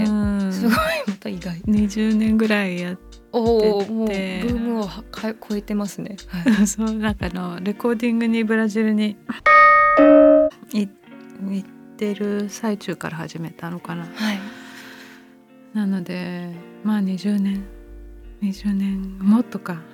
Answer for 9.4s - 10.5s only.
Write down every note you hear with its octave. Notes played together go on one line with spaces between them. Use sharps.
D5 D#6 A#6 C#7
D4 C#5 D#5